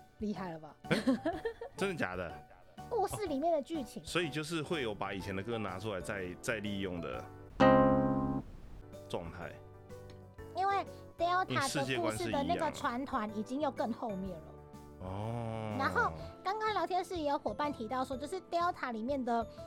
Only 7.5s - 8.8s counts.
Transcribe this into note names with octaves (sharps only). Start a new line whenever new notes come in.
C#2 C4 C5 D#5